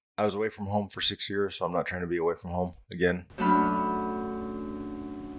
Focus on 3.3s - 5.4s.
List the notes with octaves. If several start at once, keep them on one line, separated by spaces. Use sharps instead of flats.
F#2 A3 D4 F#5 B5 F6